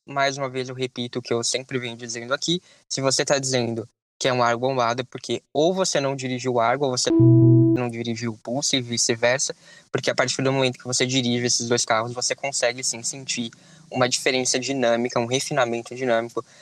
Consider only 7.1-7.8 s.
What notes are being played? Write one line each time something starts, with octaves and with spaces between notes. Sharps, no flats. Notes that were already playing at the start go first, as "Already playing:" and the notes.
Already playing: E4
B2
B2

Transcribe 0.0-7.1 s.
Mais uma vez eu repito o que eu sempre venho dizendo aqui. Se você está dizendo que é um Argo bombado, é porque ou você não dirigiu o Argo ou você